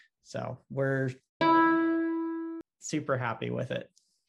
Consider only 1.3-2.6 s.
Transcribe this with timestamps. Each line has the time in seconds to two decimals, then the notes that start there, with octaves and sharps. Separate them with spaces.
1.41 E4